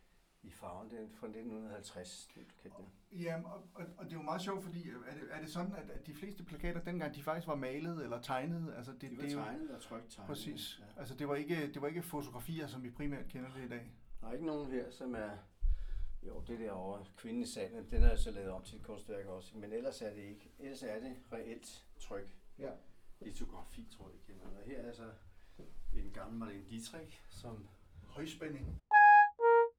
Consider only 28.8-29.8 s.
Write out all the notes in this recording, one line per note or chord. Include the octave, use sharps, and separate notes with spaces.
G#5
A#4